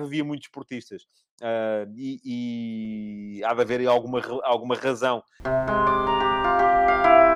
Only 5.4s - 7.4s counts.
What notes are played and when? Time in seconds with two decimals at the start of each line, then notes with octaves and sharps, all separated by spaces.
5.45 C3
5.67 G#3
5.87 D5
6.07 A#5
6.20 G4
6.44 F4
6.59 G4
6.88 F5
7.04 E4